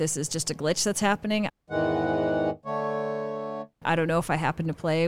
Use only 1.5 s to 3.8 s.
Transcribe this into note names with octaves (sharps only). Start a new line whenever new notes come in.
E2 G#2 D#3 E3 G#3 F#5
D3 A3 C#5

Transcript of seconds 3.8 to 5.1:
I don't know if I happened to play